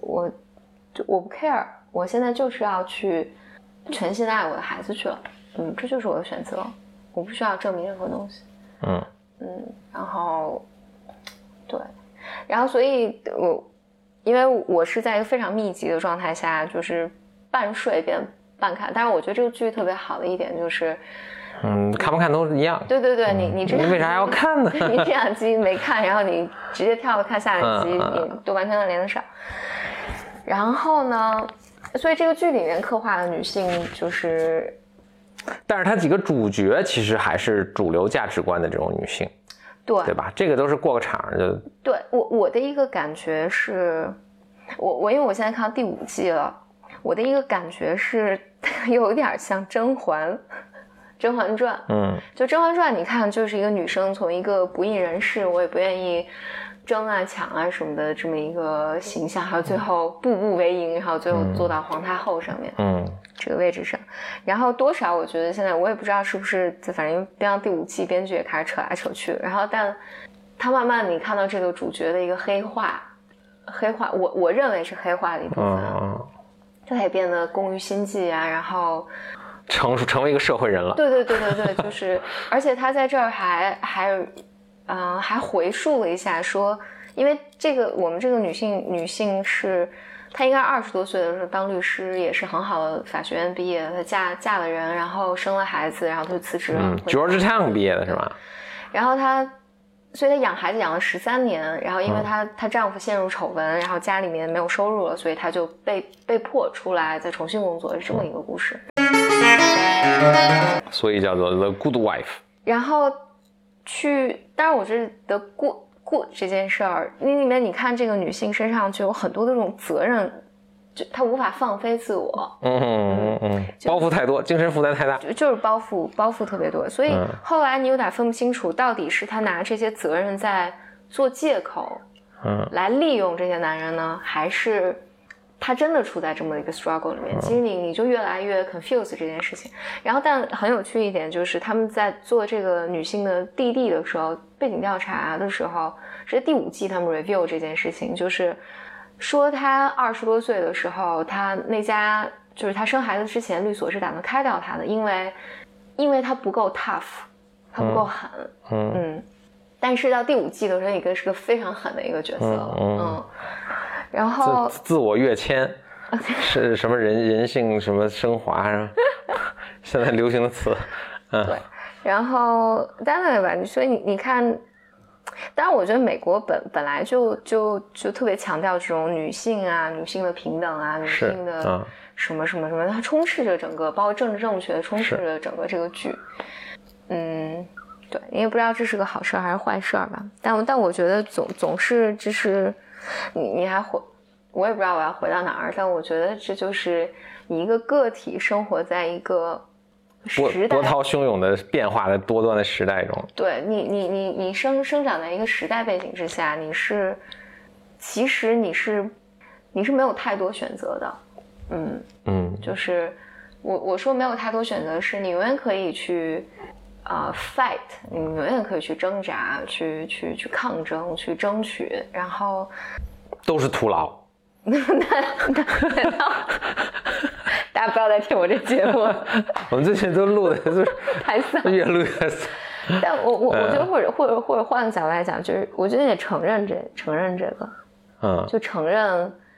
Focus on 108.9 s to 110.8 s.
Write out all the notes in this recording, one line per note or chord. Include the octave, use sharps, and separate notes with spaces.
C#4
A4
G#4
A#3
E4
F#3
C#3
D3
D#4
D#3
F3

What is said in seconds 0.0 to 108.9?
我 就我不 care，我现在就是要去 全心地爱我的孩子去了。嗯，这就是我的选择，我不需要证明任何东西。嗯然后，对，然后所以我因为我是在一个非常密集的状态下，就是半睡边半看。但是我觉得这个剧特别好的一点就是，嗯，看不看都是一样。对对对，你你这两你为啥要看呢 你这两集没看，然后你直接跳了看下一集，你都完全能连得上。然后呢，所以这个剧里面刻画的女性就是但是它几个主角其实还是主流价值观的这种女性，对对吧？这个都是过个场就对我我的一个感觉是，我我因为我现在看到第五季了，我的一个感觉是有点像甄嬛，《甄嬛传》。嗯。就《甄嬛传》，你看就是一个女生从一个不义人士，我也不愿意争啊抢啊什么的这么一个形象，还有最后步步为营，然后最后坐到皇太后上面。嗯。这个位置上，然后多少我觉得现在我也不知道是不是，反正编到第五季，编剧也开始扯来扯去，然后但他慢慢你看到这个主角的一个黑化，黑化，我我认为是黑化的一部分，嗯嗯，就他也变得工于心计啊，然后成熟 成为一个社会人了。对对对对对，就是，而且他在这儿还还，嗯、还回述了一下说，因为这个我们这个女性女性是，她应该二十多岁的时候当律师，也是很好的法学院毕业，她嫁嫁了人，然后生了孩子，然后她就辞职了，嗯回，Georgetown 毕业的是吧？然后她。所以她养孩子养了十三年，然后因为嗯她她丈夫陷入丑闻，然后家里面没有收入了，所以她就被被迫出来再重新工作，是这么一个故事。